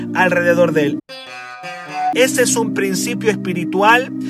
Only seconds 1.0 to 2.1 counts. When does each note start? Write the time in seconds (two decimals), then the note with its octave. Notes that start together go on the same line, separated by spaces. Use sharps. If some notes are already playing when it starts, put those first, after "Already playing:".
1.09 C4
1.26 B2
1.63 F3
1.86 D3 F#3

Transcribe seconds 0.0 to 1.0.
alrededor de él.